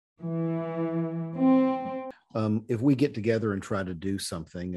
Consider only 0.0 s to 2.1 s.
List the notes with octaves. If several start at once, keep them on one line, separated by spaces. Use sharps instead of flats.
E3
C4